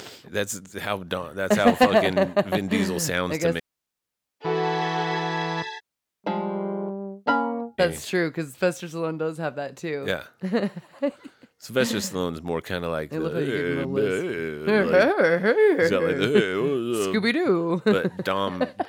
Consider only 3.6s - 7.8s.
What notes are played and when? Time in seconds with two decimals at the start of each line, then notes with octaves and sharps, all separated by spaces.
4.44 E3 F#4 A4 A5 G#6 B6
6.26 F3 G3 G#3
7.27 A#3 C#4 G#5 A#5 B5 F6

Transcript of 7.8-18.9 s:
that's true because Sylvester Stallone does have that too. Yeah. Sylvester Stallone's more kind of like, like he gave him a "Hey, list. man," like- he's got like, "Hey. Scooby Doo. but Dom